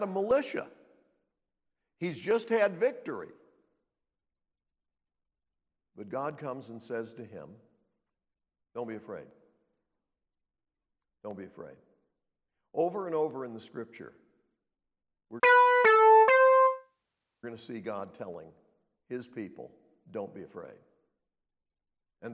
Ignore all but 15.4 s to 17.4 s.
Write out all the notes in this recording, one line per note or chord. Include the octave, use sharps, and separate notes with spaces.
B4
A4
C5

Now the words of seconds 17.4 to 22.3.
going to see God telling his people, Don't be afraid. And